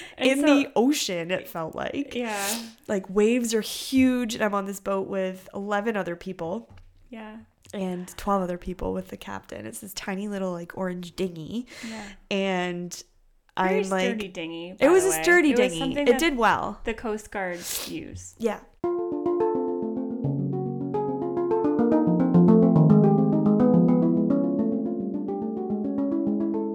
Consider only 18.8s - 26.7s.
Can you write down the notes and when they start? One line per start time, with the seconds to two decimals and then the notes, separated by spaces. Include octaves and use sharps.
18.84 F4
18.99 A4
19.12 D4
19.26 F4
19.40 A4
19.55 C4
19.68 F4
19.82 A3
19.97 C4
20.11 A#3
20.24 C#3
20.39 F#3
20.53 F#4
20.66 A#3
20.81 C#4
20.94 G#4
21.08 C4
21.22 F4
21.37 F4
21.51 A4
21.64 D4
21.79 A#3
21.92 D#4
22.07 F3
22.20 C4
22.34 F3
22.48 A3
22.62 C4
22.76 D#3
22.90 G#3
23.04 G4
23.18 C4
23.33 D#4
23.46 G#3
23.60 B3
23.74 F3
23.88 B3
24.02 E4
24.17 G#3
24.30 C#4
24.44 F4
24.59 A3
24.72 C4
24.86 F4
25.00 G3
25.14 D4
25.28 G4
25.42 A3
25.57 F#4
25.70 G#3
25.84 C#4
25.98 C#4
26.12 E4
26.27 G#3
26.41 E4
26.54 A4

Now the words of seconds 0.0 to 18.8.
And in so- the ocean it felt like yeah. like waves are huge and i'm on this boat with 11 other people Yeah. and 12 other people with the captain it's this tiny little like orange dinghy Yeah. and Very i'm like sturdy dinghy. it was a sturdy dinghy it did well The Coast Guards use yeah